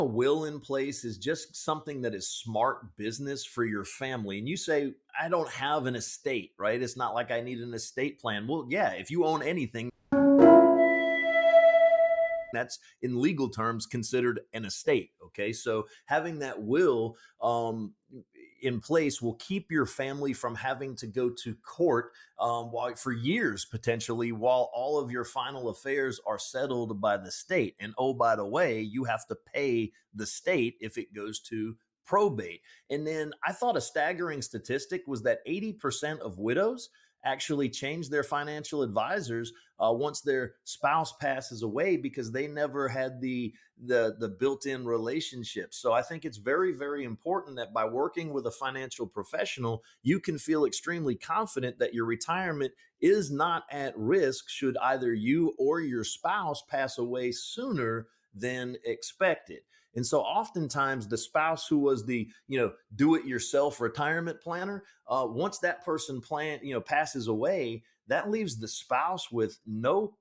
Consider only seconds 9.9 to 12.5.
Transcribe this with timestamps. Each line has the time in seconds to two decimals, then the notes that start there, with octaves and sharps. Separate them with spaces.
10.12 C#4
10.39 E4 F4 A#4
10.74 E5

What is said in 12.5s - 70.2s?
that's in legal terms considered an estate. Okay. So having that will um, in place will keep your family from having to go to court um, while, for years potentially while all of your final affairs are settled by the state. And oh, by the way, you have to pay the state if it goes to probate. And then I thought a staggering statistic was that 80% of widows actually change their financial advisors uh, once their spouse passes away because they never had the the the built-in relationship. So I think it's very very important that by working with a financial professional, you can feel extremely confident that your retirement is not at risk should either you or your spouse pass away sooner than expected. And so oftentimes the spouse who was the, you know, do it yourself retirement planner, uh, once that person plan, you know, passes away, that leaves the spouse with no